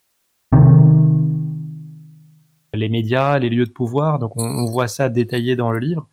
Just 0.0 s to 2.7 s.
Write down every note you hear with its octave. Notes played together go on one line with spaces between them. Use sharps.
C3 D#3